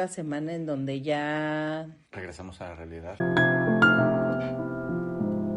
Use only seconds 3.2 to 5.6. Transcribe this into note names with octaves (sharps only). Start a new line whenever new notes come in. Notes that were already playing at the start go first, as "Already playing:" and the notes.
Already playing: C3 F3 G#6
C3 G#6
A3
F6
C3
B3
E4
F3
G#2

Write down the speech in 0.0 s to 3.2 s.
la semana en donde ya Regresamos a la realidad.